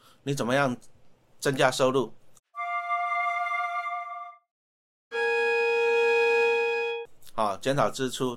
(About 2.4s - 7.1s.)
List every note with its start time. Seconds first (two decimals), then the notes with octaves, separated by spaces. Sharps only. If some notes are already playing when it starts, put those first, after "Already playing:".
2.55 F5 D6
5.13 A#4 G#5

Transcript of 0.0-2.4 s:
你怎么样增加收入，